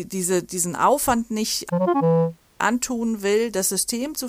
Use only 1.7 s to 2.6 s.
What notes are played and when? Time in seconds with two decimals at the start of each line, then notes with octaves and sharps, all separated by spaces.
1.72 F3
1.79 F#3
1.87 F4
1.94 C#4
2.02 E3